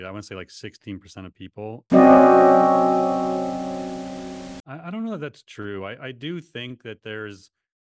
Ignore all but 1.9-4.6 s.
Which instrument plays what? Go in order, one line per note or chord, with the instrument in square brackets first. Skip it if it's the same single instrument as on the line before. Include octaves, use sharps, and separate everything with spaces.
[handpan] F#3 C4 C#4 F#4 D5 D#5